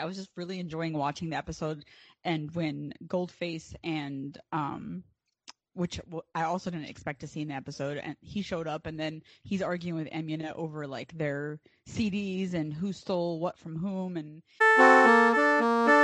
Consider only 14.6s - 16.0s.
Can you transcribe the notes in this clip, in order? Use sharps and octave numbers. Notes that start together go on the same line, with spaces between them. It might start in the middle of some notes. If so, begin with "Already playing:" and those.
Already playing: A4
C4 F#4
A#3
D4 A4
A#3
D4 A4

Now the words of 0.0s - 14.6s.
I was just really enjoying watching the episode. And when Goldface and, um, which I also didn't expect to see in the episode. And he showed up, and then he's arguing with Amunet over like their CDs and who stole what from whom, and